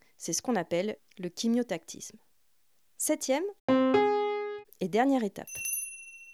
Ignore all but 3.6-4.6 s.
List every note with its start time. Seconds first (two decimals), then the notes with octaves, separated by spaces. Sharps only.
3.68 C4
3.94 G#4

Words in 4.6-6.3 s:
et dernière étape.